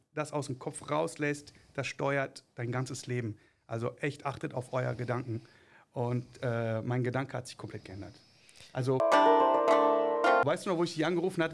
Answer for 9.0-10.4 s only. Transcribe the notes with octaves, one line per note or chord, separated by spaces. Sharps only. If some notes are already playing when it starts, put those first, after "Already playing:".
Already playing: E4 A4 C5 D5
C3 G3 D4 E5
A#4
C5
D5
D3 A3 D4 E5
A3 C4 F4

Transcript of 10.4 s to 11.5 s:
weißt du noch, wo ich dich angerufen habe,